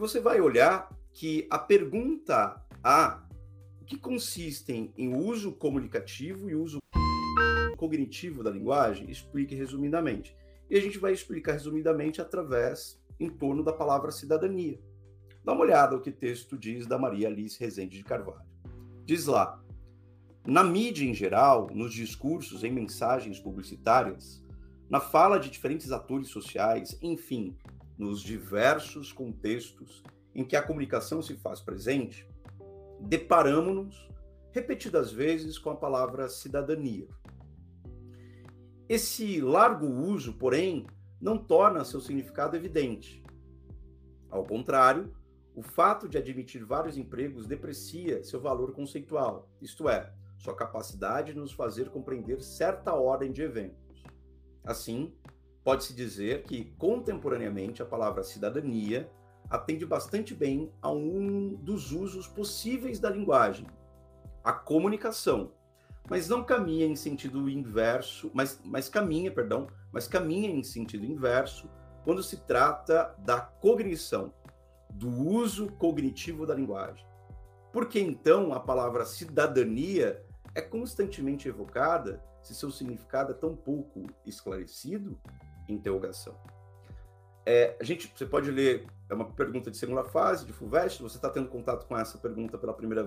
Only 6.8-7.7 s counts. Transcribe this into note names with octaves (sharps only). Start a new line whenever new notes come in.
D#2 F4 C6
A#4 E6 G6